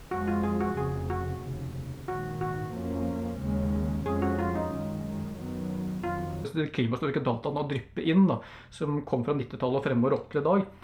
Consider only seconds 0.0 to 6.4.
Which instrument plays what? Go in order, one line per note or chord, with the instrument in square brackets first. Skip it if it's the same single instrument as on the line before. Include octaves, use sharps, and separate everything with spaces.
[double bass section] F2 F3 G#3 [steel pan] F#4
[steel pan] F4
G#4
F#4
[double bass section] F1 F2 C#3 [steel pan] G#4
[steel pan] F#4
[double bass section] F1 D#2 C#3
[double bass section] A#1 G#2 D#3 [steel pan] F#4
[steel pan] F#4
[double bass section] F2 F3 A#3 C#4
D#2 C#3 G#3 C#4
[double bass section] F2 F3 G#3 C#4 [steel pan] G#4
[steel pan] F#4
F4
D#4
[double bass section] F#2 D#3 G#3
F#2 D#3 F#3 B3
[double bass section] F2 D#3 F#3 [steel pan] F4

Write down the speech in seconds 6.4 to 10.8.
disse klimahistoriske dataene å dryppe inn, da, som kom fra 90-tallet og fremover opp til i dag.